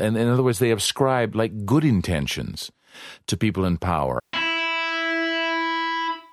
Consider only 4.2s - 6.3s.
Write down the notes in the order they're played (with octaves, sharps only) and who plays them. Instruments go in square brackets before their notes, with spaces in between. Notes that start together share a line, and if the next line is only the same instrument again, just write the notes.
[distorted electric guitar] E4